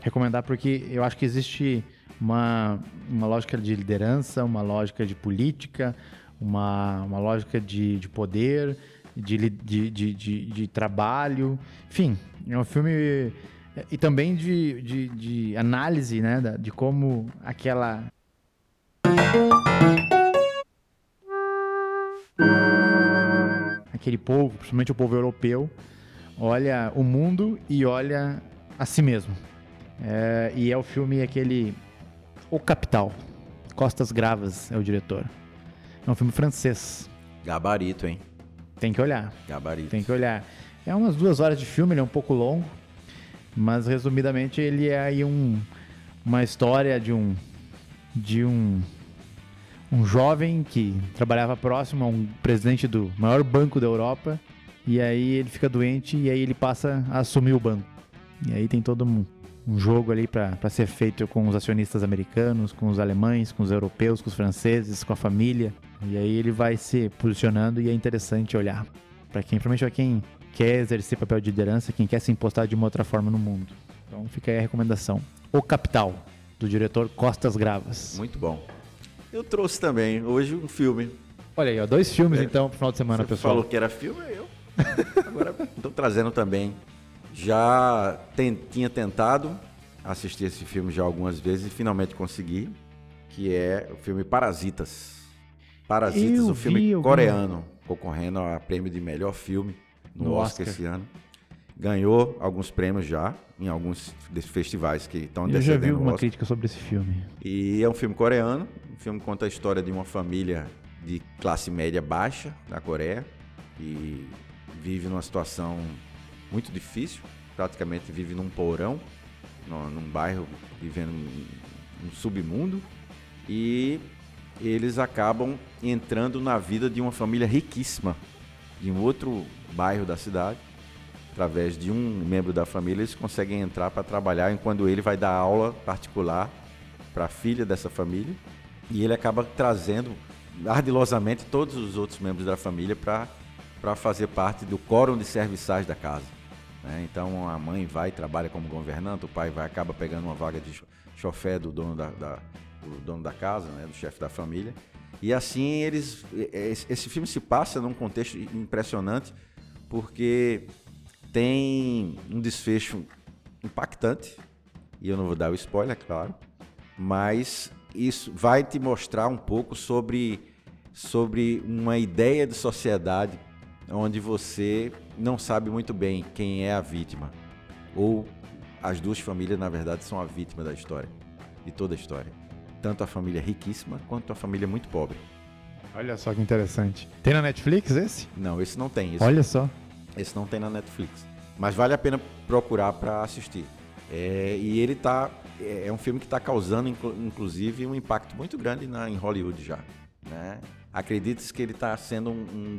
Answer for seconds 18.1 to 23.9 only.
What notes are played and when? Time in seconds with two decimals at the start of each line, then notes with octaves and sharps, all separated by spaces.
19.05 F3
19.17 G1
19.34 A#3
19.51 D6
19.66 F1
19.81 E3
19.97 E7
20.11 F#4
20.34 C#5
21.25 G4
22.39 G#2 E3 F#3 G6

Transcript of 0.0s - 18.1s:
recomendar porque eu acho que existe uma, uma lógica de liderança, uma lógica de política, uma, uma lógica de, de poder, de, de, de, de, de trabalho. Enfim, é um filme e também de, de, de, análise né, de como aquela,